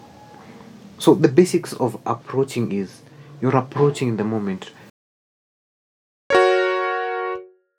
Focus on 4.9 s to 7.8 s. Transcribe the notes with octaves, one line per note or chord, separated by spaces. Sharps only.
F#4 A#4 C#5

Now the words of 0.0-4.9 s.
So the basics of approaching is you're approaching the moment.